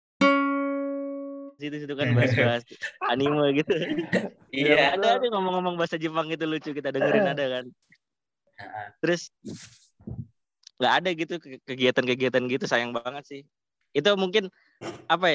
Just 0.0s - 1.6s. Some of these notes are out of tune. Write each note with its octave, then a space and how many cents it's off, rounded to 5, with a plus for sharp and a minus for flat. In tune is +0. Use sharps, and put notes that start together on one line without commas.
C#4 +10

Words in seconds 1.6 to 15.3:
situ situ kan bahas-bahas anime gitu. Iya. ada ada ngomong-ngomong bahasa Jepang itu lucu kita dengerin ada kan. Terus nggak ada gitu ke- kegiatan-kegiatan gitu sayang banget sih. Itu mungkin apa